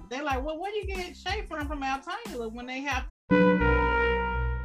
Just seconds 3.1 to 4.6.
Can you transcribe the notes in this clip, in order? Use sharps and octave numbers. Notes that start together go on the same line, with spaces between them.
F#3 D4 B4
B1 A#4